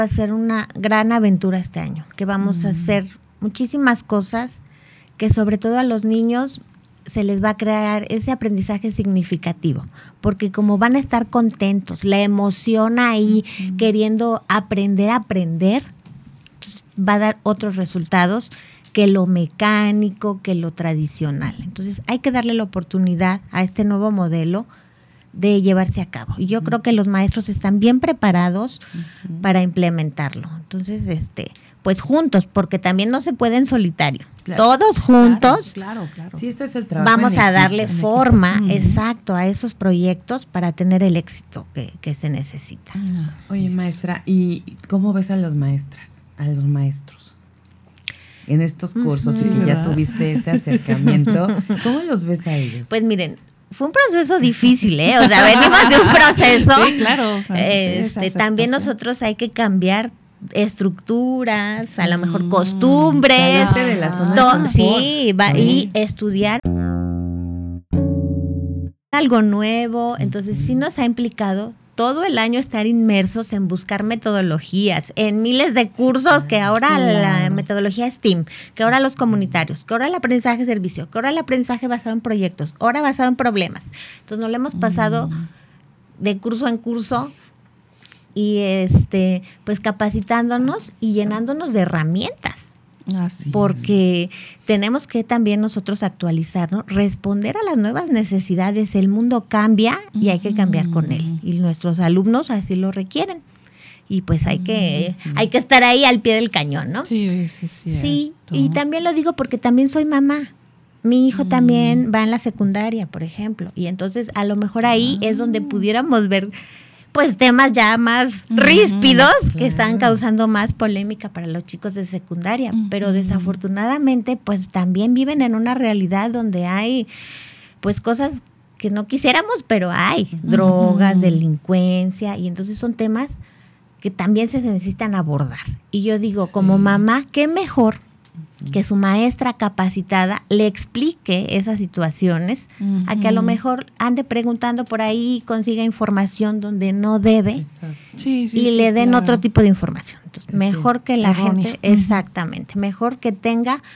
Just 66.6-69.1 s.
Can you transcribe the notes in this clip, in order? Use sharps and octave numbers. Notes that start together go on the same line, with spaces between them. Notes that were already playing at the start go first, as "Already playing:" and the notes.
F2
F2 D3 C#4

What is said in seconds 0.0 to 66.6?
a ser una gran aventura este año, que vamos a hacer muchísimas cosas que sobre todo a los niños se les va a crear ese aprendizaje significativo, porque como van a estar contentos, la emoción ahí, queriendo aprender a aprender, va a dar otros resultados que lo mecánico, que lo tradicional. Entonces hay que darle la oportunidad a este nuevo modelo de llevarse a cabo. Y yo creo que los maestros están bien preparados para implementarlo. Entonces, este, pues juntos, porque también no se puede en solitario. Todos juntos. Claro, claro, Sí, esto es el trabajo. Vamos a darle forma, exacto, a esos proyectos para tener el éxito que, se necesita. Ah, Oye, maestra, ¿y cómo ves a los maestras, a los maestros? En estos cursos y que ya tuviste este acercamiento, ¿cómo los ves a ellos? Pues miren, fue un proceso difícil, ¿eh? O sea, venimos de un proceso. Sí, claro. Este, también nosotros hay que cambiar estructuras, a lo mejor mm, costumbres, de la zona sí, va, y estudiar